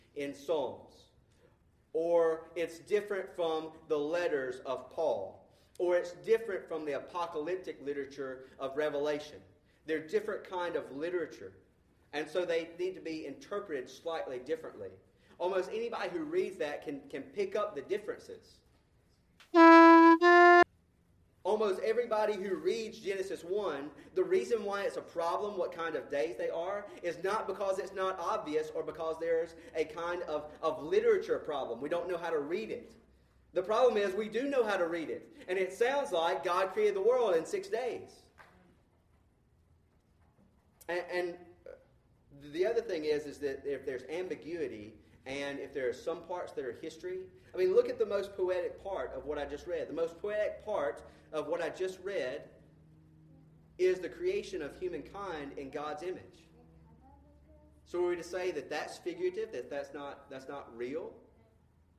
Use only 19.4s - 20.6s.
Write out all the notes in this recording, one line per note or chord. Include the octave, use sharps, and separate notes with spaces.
F4
E4
F4